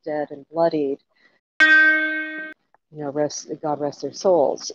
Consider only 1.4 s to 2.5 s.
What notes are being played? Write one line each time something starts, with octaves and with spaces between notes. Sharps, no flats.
D#4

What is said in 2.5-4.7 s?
you know, rest God rest their souls.